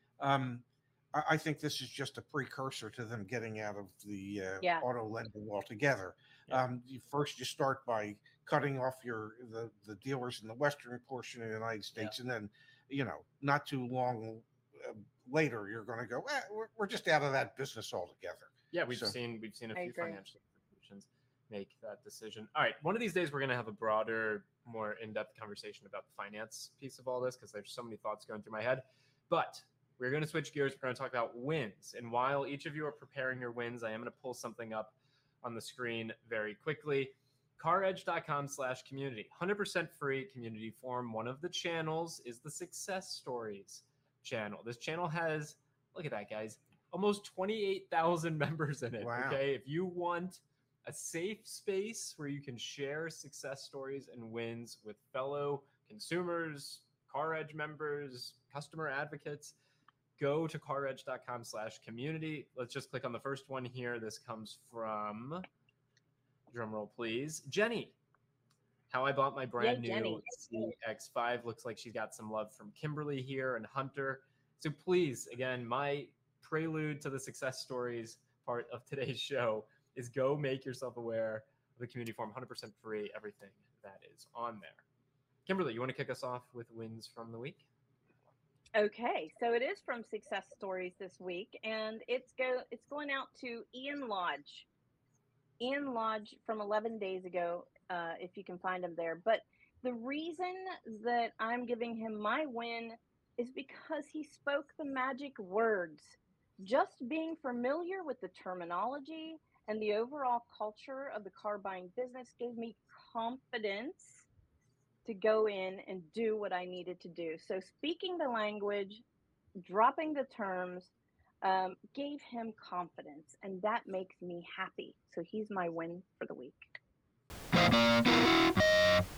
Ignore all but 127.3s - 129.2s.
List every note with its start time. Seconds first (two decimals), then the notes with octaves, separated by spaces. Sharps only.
127.54 E2 A2 E3 C5 D#5 F5
127.72 A#3 D5
128.06 B3 E4 F4 A#4
128.25 E4 F#4
128.57 F#2 D#5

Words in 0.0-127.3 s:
um, I, I think this is just a precursor to them getting out of the uh, Yeah. auto lending altogether. Yeah. Um, you, first, you start by cutting off your the the dealers in the western portion of the United States, and then you know, not too long uh, later, you're going to go, eh, we're, we're just out of that business altogether. Yeah, we've So- seen we've seen a I few agree. financial institutions make that decision. All right, one of these days we're going to have a broader, more in-depth conversation about the finance piece of all this because there's so many thoughts going through my head. But we're going to switch gears. We're going to talk about wins. And while each of you are preparing your wins, I am going to pull something up on the screen very quickly. caredge.com slash community 100% free community forum one of the channels is the success stories channel this channel has look at that guys almost 28,000 members in it. Wow. Okay. If you want a safe space where you can share success stories and wins with fellow consumers, Car Edge members, customer advocates, go to caredge.com slash community. Let's just click on the first one here. This comes from, drum roll please, Jenny. How I bought my brand Yay, new CX5. Looks like she's got some love from Kimberly here and Hunter. So please, again, my prelude to the success stories part of today's show is go make yourself aware of the community forum 100% free everything that is on there kimberly you want to kick us off with wins from the week Okay, so it is from Success Stories this week, and it's go it's going out to Ian Lodge. Ian Lodge from 11 days ago, uh, if you can find him there. But the reason that I'm giving him my win is because he spoke the magic words. Just being familiar with the terminology and the overall culture of the car buying business gave me confidence to go in and do what I needed to do. So, speaking the language, dropping the terms, um, gave him confidence, and that makes me happy. So he's my win for the week.